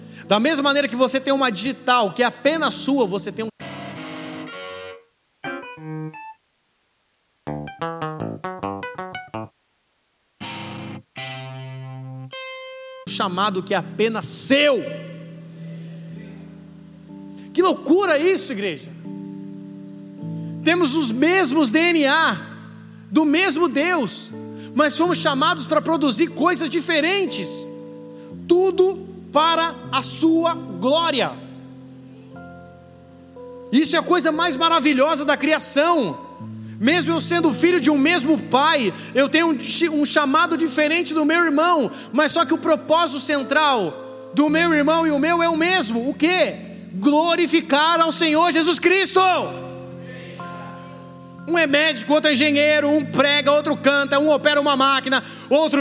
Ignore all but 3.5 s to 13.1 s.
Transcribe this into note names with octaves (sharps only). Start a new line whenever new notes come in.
G2 C#3 E4
E3 C4 D#4 A#4
A#4 C#5
C4 C#4 F4 G4 G5
B4
D#3
A5
D2
G5
E3
D#3
A1
F#3
G2
B4
F#3
F#5
A2
G#2 C3 E3 C4 A5 A#5
C3 C4 E5 G5
C5